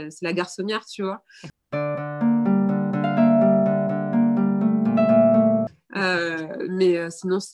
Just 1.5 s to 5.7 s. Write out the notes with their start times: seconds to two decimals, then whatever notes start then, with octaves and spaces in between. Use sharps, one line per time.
1.72 D3 D5
1.97 D3
2.21 A#3
2.45 G3
2.69 D3
2.93 D3
3.04 F5
3.17 A#3 E5
3.41 G3
3.66 D3
3.89 D3
4.13 A#3
4.37 G3
4.61 A3
4.85 A#2
4.97 E5
5.09 A#2
5.34 A3